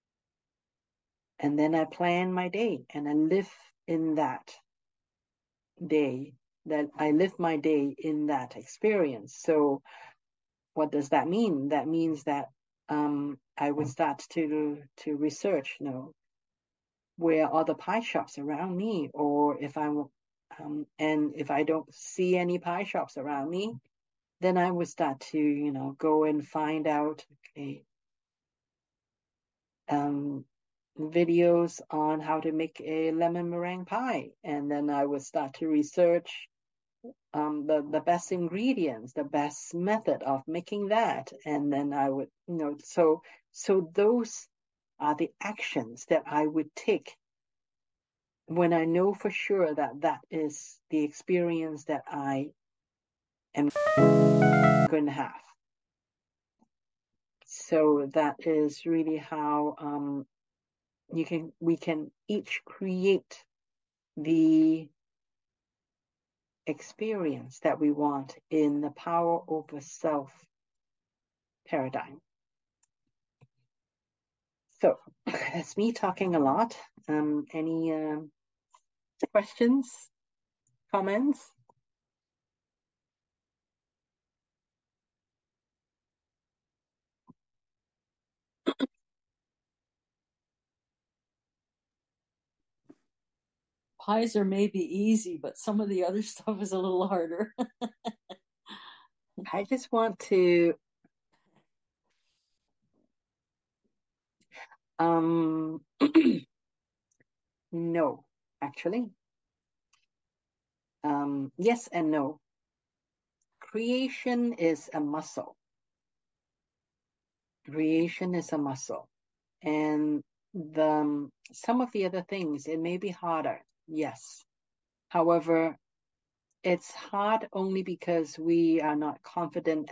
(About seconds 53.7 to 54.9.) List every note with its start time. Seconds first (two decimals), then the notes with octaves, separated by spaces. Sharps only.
53.76 D5
53.87 D#5
53.97 C#3 E3 G#3 E5
54.42 F#5
54.53 F5
54.63 E5